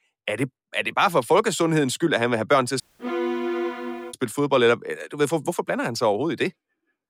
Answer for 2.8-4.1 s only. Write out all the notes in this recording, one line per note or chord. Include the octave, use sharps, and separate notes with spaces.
B3 F4